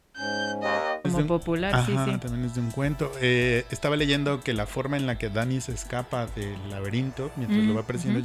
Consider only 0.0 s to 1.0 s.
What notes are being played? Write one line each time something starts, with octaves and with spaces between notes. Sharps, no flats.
G#2 C#4 G6
D#2 D#5